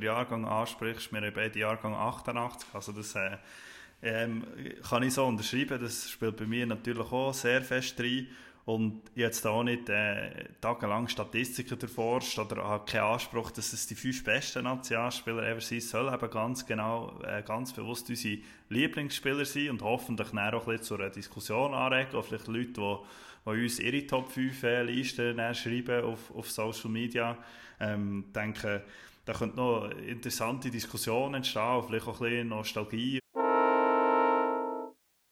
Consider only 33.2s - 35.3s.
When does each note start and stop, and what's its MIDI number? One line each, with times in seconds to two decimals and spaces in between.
33.37 34.86 60
33.37 34.86 63
33.37 34.86 64
33.37 34.86 69
33.37 34.86 70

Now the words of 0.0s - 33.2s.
Jahrgang ansprichst, wir haben beide Jahrgang 88, also das äh, ähm, kann ich so unterschreiben. Das spielt bei mir natürlich auch sehr fest rein. Und jetzt auch nicht äh, tagelang Statistiken erforscht oder habe keinen Anspruch, dass es die fünf besten Nationalspieler ever sein sollen. Eben ganz genau, äh, ganz bewusst unsere Lieblingsspieler sein und hoffentlich dann auch ein bisschen zu einer Diskussion anregen. Auch vielleicht Leute, die, die uns ihre Top 5 äh, Listen schreiben auf, auf Social Media. Ähm, denke, da könnte noch interessante Diskussion entstehen, vielleicht auch ein bisschen Nostalgie